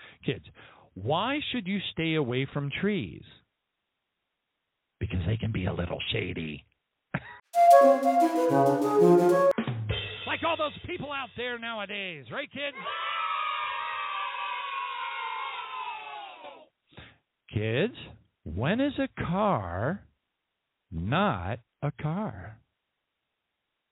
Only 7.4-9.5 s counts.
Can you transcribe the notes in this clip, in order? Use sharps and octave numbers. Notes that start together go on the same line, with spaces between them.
F5
C#5
C4
F5
E4
B4
C#3
D4
G#4
F3
F3
C#5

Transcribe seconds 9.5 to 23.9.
like all those people out there nowadays, right, kids? Kids, when is a car not a car?